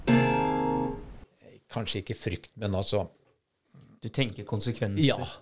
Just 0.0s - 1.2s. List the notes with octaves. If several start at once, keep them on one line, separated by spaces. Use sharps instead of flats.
C3 D#3 A#3 G#4 A5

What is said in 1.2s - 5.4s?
kanskje ikke frykt, men altså Du tenker konsekvenser. Ja,